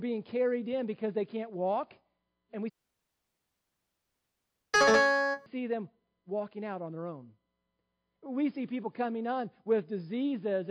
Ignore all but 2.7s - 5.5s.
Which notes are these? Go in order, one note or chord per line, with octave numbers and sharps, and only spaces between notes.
G#4
C#4
A3
C#4